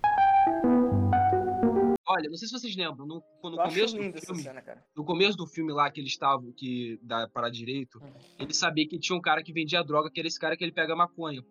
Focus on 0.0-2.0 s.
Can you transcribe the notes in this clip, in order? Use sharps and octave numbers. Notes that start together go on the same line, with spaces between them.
G#5
G5
E4
B3
G2
F#5
F#4
A#3
G4